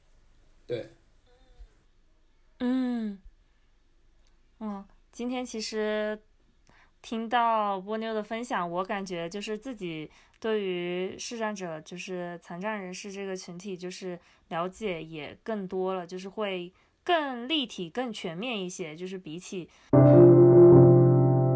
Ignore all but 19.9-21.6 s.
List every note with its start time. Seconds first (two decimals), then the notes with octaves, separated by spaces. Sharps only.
19.93 C3 D4
20.13 F3
20.32 F3
20.53 F3
20.71 C3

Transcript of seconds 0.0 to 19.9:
对，嗯，嗯，今天其实听到波妞的分享，我感觉就是自己对于视障者，就是残障人士这个群体，就是了解也更多了，就是会更立体、更全面一些。就是比起